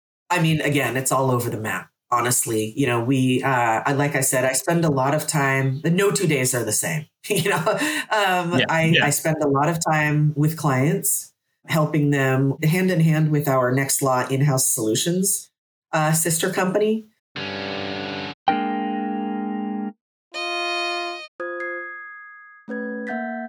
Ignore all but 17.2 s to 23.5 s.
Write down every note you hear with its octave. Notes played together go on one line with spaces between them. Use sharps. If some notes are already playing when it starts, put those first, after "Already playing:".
G2 D3 C#4
G#3 A#3 D4 A#4 G5
F4 D#5
F4 C5 D#6 G#6
D#6 G#6 C7
A3 C#4 B4 G#6
A#3 E5 F#5 G6 A6 B6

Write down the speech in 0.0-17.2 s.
I mean, again, it's all over the map. Honestly, you know, we, uh, I like I said, I spend a lot of time. No two days are the same. you know, um, yeah, I, yeah. I spend a lot of time with clients helping them hand in hand with our Nextlaw in house solutions uh, sister company.